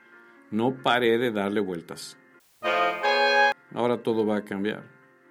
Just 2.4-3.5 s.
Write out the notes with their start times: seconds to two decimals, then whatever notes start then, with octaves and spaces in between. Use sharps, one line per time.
2.63 A2 F3 D#5
3.03 B3 G#4 C5 C#5 G#5